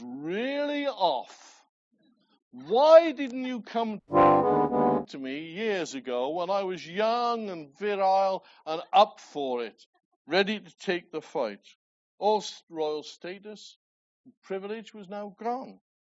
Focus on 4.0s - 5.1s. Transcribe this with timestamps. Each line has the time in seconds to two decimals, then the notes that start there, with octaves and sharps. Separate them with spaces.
4.11 G2 D3 G3 C4 F4
4.39 D#2 D3 G#3 B3
4.68 D#2 D3 G#3 B3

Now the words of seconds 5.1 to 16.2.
to me years ago when I was young and virile and up for it, ready to take the fight? All royal status and privilege was now gone.